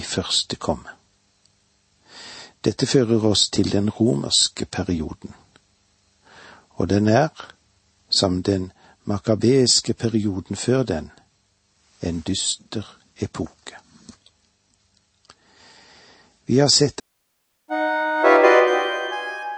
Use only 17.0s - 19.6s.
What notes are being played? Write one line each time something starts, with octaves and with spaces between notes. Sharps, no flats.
D#4 F#5
D#4 F4 G4 B4 C#5 E5
F#4 G4 B4 D5 D#5 C6
G6
G#5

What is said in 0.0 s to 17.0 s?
første komme. Dette fører oss til den romerske perioden, og den er, som den makabeiske perioden før den, en dyster epoke. Vi har sett